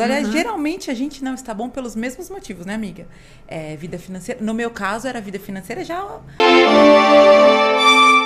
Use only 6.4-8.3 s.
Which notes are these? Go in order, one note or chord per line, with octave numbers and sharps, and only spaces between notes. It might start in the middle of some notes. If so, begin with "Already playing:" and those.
Already playing: C4 F4 A4
A3 D4 G4 D5
C4 A4
D6